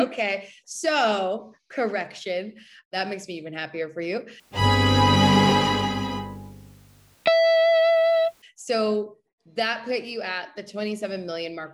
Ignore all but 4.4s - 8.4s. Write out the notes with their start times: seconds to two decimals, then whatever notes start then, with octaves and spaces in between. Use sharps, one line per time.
4.56 G1 G2 C4 G#4 B5
7.27 E5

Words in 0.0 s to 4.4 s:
Okay. so, correction. That makes me even happier for you.